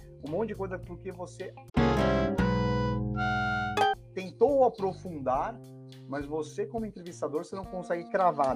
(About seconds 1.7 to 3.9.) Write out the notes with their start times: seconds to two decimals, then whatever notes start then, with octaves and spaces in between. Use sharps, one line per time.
1.77 C2 D#3 A#3 B3 C#4 F4 G#4 A4
1.97 G#2 G3 C#4 E4 C5
2.38 B1 G#2 B2 F#3 B4
3.17 F#5 F6
3.77 G#4 G5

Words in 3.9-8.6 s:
tentou aprofundar, mas você, como entrevistador, você não consegue cravar.